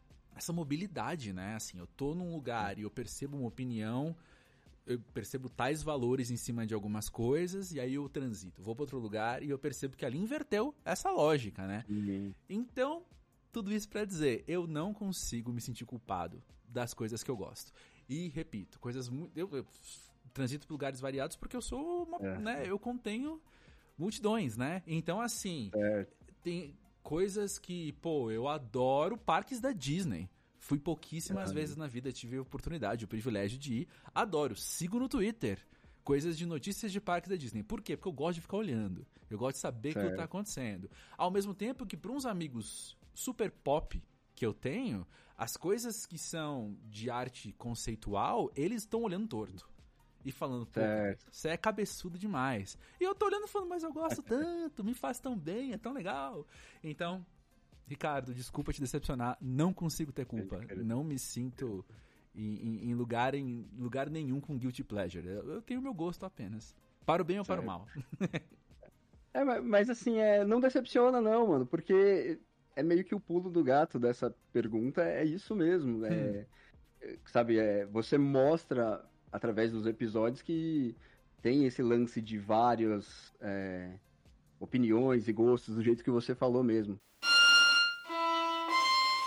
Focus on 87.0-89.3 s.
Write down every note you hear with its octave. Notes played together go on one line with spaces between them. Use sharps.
F6
E4
C6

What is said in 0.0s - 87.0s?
essa mobilidade, né? Assim, eu tô num lugar e eu percebo uma opinião, eu percebo tais valores em cima de algumas coisas, e aí eu transito. Vou para outro lugar e eu percebo que ali inverteu essa lógica, né? Uhum. Então, tudo isso para dizer, eu não consigo me sentir culpado das coisas que eu gosto. E, repito, coisas muito. Eu, eu transito por lugares variados porque eu sou uma, É. né? Eu contenho multidões, né? Então, assim, Certo. tem coisas que, pô, eu adoro parques da Disney. Fui pouquíssimas vezes na vida, tive a oportunidade, o privilégio de ir. Adoro. Sigo no Twitter. Coisas de notícias de parques da Disney. Por quê? Porque eu gosto de ficar olhando. Eu gosto de saber o que está acontecendo. Ao mesmo tempo que, para uns amigos super pop que eu tenho, as coisas que são de arte conceitual, eles estão olhando torto. E falando, pô, Certo. você é cabeçudo demais. E eu tô olhando e falando, mas eu gosto tanto, me faz tão bem, é tão legal. Então, Ricardo, desculpa te decepcionar, não consigo ter culpa. Não me sinto em, em- lugar, em lugar nenhum com guilty pleasure. Eu, tenho meu gosto apenas. Para o bem ou para o Certo. mal. É, mas, assim, é, não decepciona não, mano, porque é meio que o pulo do gato dessa pergunta é isso mesmo. É, é, sabe, é, você mostra através dos episódios que tem esse lance de várias é, opiniões e gostos do jeito que você falou mesmo.